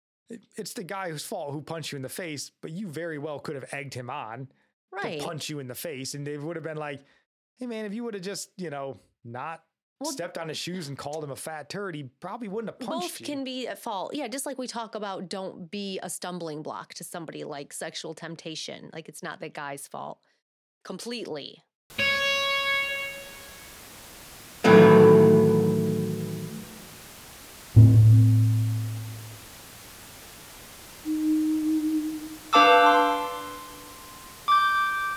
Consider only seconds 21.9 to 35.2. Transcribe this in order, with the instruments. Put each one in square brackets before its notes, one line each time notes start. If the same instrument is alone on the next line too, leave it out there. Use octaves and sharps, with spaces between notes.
[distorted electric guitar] C#5
[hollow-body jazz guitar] A2 D#3 E3 F#3 A3
[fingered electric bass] A2 C4
[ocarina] D#4
[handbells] D4 B4 F5 A5 D6 E6
C6
D6 G6